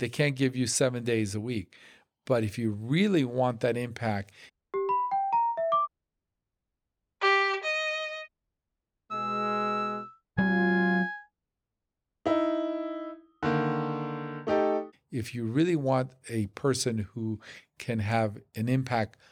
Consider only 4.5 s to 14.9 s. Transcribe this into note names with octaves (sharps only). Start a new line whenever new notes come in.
G4
B5
G5
A#5
E5
D6
G4
D#5
B2 G#3 E6
F#3 G#3 C4 F4 G#5
D#4 E4
D3 D#3 A#3
A3 D#4 G4 A4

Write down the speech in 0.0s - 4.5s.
They can't give you seven days a week. But if you really want that impact,